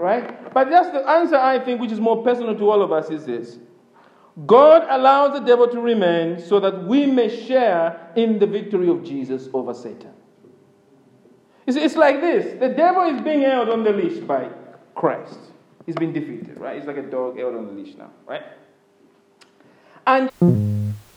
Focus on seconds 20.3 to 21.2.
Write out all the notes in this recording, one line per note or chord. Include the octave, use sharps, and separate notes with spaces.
F3
B2
G#2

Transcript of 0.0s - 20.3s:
right? But just the answer I think, which is more personal to all of us, is this God allows the devil to remain so that we may share in the victory of Jesus over Satan. It's, it's like this the devil is being held on the leash by Christ. He's been defeated, right? He's like a dog held on the leash now, right? And